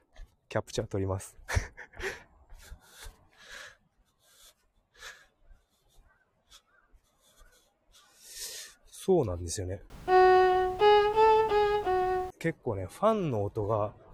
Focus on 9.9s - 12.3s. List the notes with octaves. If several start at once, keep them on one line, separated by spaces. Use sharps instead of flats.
F#4
G#4
A4
G#4
F#4